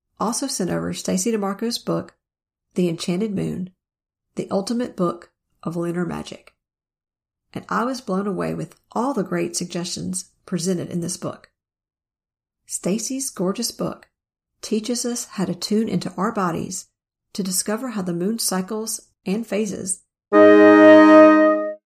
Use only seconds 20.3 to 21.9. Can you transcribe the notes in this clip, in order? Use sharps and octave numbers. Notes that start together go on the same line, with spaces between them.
G#3 D#4 D#5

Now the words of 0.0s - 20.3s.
also sent over Stacey DeMarco's book, The Enchanted Moon, the ultimate book of lunar magic. And I was blown away with all the great suggestions presented in this book. Stacey's gorgeous book teaches us how to tune into our bodies to discover how the moon cycles and phases